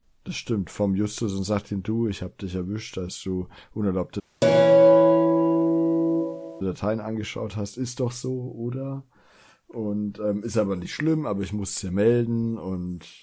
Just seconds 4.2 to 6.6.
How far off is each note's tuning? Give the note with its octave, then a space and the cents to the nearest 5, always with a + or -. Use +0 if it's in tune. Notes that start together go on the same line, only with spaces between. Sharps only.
E3 +0 C#4 +0 C#5 +0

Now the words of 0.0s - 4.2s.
Das stimmt, vom Justus und sagt ihm, du, ich hab dich erwischt, als du unerlaubte